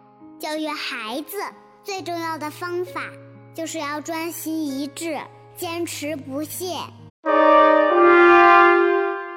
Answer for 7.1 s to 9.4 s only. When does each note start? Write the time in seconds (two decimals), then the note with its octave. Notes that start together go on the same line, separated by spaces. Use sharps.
7.26 D#4 G#4 C#5 D5
7.91 F4 G4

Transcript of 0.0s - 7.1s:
教育孩子最重要的方法，就是要专心一致，坚持不懈。